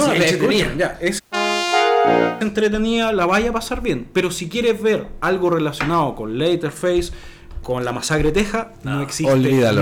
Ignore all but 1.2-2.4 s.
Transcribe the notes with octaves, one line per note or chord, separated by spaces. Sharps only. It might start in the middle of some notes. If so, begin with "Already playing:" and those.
G#3 F4
G#4 A#4 F5 F#5
A#1 D#4